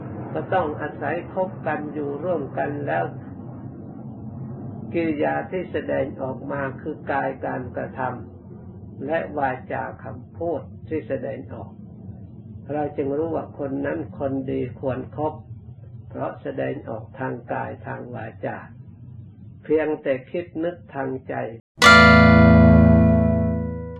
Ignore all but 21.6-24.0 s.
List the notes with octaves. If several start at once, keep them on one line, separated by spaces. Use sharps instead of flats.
E2 A2 A3 B4 D5 F5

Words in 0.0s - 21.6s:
ก็ต้องอาศัยคบกันอยู่ร่วมกันแล้วกิริยาที่แสดงออกมาคือกายการกระทำและวาจาคำพูดที่แสดงออกเราจึงรู้ว่าคนนั้นคนดีควรครบเพราะแสดงออกทางกายทางวาจาเพียงแต่คิดนึกทางใจ